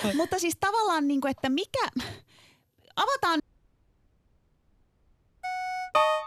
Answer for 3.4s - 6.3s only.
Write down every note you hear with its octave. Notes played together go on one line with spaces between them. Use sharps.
F#5
D#5 A5 C#6 D#6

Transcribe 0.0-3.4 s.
Mutta siis tavallaan, niin kuin, että mikä avataan